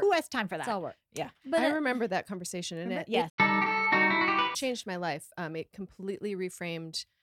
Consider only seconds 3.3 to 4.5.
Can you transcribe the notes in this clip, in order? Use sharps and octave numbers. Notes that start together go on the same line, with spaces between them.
G3 D#4 A4
G4
A4
G3 D#4 F#4
E4
F#4
G4
B4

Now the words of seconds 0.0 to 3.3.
who has time for that? it's all work Yeah. but I uh, remember that conversation and Remember- it, yes.